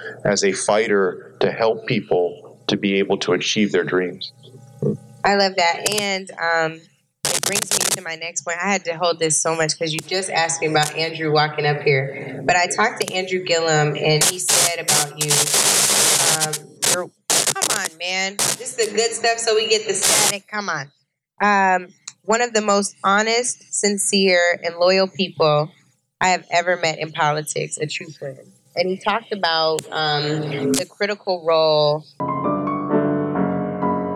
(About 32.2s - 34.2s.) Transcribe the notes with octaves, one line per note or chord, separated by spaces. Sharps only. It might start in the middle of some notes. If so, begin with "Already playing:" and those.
Already playing: F#1 F2 C#3 B5
C6
G2 D3 F#3 A3 D6
C#6
G2 D3 F#3 A3
F#1 F#2 C#3
F#1 F#2 C#3 B5